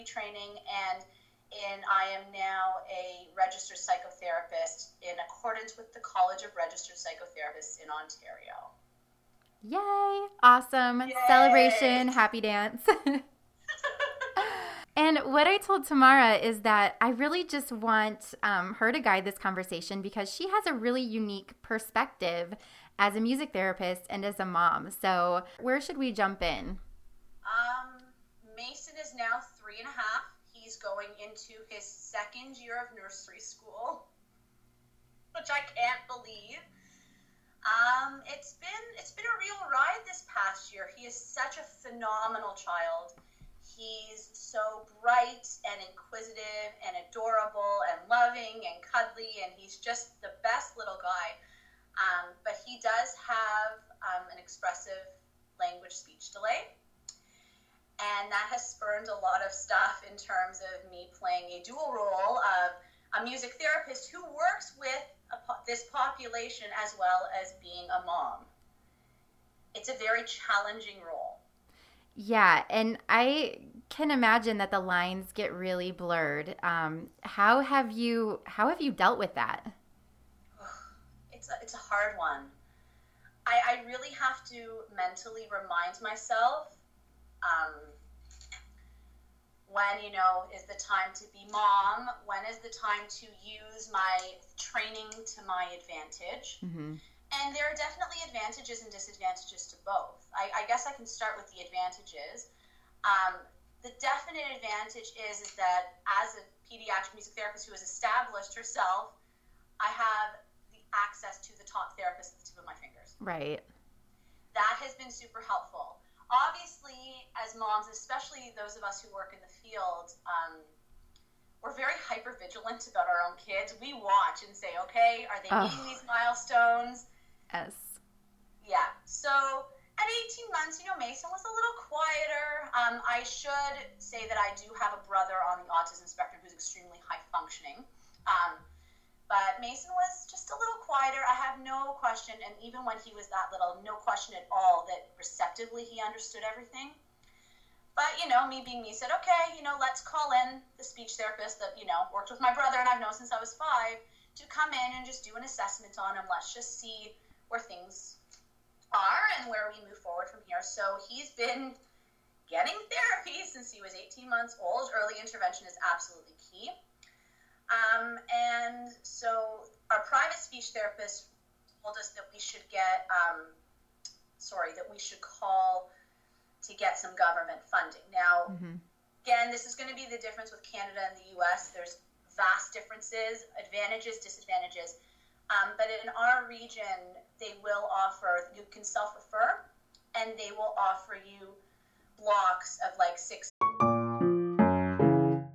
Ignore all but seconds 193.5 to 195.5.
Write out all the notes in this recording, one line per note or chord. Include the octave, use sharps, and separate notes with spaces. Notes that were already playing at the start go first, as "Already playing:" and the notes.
C#6
A#2 D6
F3
F#2
C#3 E3